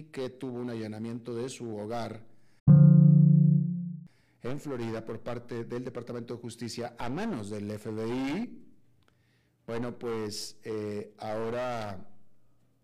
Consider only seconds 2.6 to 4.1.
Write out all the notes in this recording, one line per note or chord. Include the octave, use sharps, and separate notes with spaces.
D3 F3